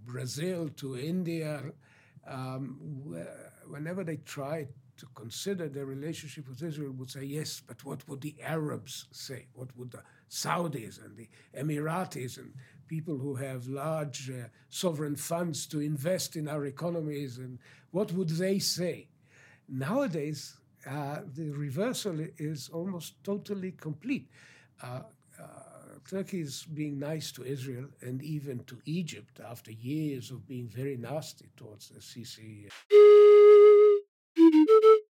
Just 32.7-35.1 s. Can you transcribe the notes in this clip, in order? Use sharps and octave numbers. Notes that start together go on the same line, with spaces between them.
G#4
E4
D#4
A4
A4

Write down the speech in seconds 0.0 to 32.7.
Brazil to India, um, whenever they tried to consider their relationship with Israel would say, yes, but what would the Arabs say? What would the Saudis and the Emiratis and people who have large uh, sovereign funds to invest in our economies and what would they say? Nowadays, uh, the reversal is almost totally complete. Uh, uh Turkey is being nice to Israel and even to Egypt after years of being very nasty towards the Sisi